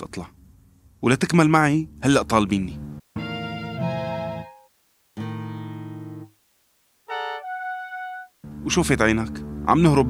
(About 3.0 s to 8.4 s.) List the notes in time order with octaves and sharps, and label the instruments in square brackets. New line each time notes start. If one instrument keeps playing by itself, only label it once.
[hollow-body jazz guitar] E2 A2 D#3 [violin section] A#4 F5
[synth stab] C3 F3 [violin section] C5 G#5 A#5 [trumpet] E5
[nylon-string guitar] A2 D#3
[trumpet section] G#4 A4 D5 F#5 A#5
F#5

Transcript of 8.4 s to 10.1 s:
وشوفت عينك؟ عم نهرب